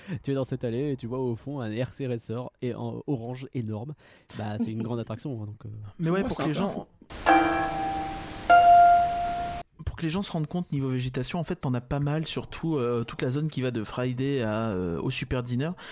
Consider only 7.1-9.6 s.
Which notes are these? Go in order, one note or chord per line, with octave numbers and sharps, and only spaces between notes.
D#3 E4 G5
F5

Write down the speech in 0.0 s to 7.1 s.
tu es dans cette allée et tu vois au fond un RC Racer et en orange énorme. Bah, c'est une grande attraction. hein, donc, euh, Mais ouais, pour que les gens,